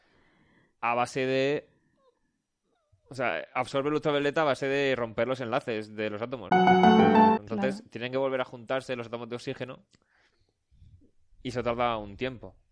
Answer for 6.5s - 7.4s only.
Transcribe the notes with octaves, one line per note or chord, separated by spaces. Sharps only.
F#3 F#5
F#3 F#5
A3 F#5
G2 G5
A3 A5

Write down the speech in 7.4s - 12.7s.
Entonces, tienen que volver a juntarse los átomos de oxígeno y eso tarda un tiempo.